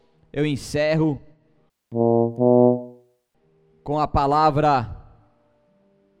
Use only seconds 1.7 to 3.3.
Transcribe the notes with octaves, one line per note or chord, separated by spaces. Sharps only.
A#2
B2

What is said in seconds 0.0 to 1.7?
eu encerro